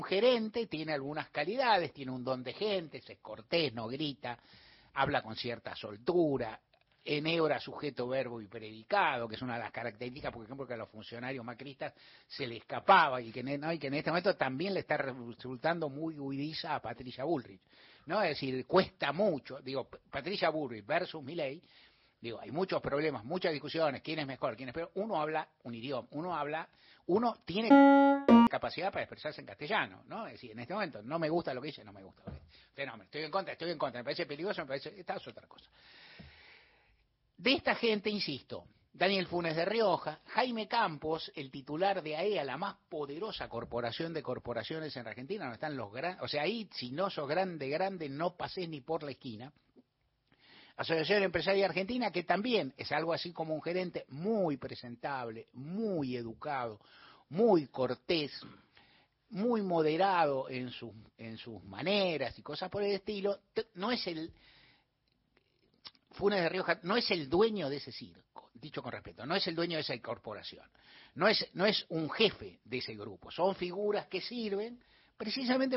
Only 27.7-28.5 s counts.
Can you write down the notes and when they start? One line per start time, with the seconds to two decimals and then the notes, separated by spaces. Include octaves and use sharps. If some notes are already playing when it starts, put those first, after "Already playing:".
Already playing: C#4
28.29 A#3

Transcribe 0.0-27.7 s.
gerente, tiene algunas calidades, tiene un don de gente, es cortés, no grita, habla con cierta soltura, enebra sujeto, verbo y predicado, que es una de las características, por ejemplo, que a los funcionarios macristas se le escapaba y que, en, y que en este momento también le está resultando muy huidiza a Patricia Bullrich. ¿no? Es decir, cuesta mucho, digo, Patricia Bullrich versus Milley, digo, hay muchos problemas, muchas discusiones, quién es mejor, quién es peor, uno habla un idioma, uno habla, uno tiene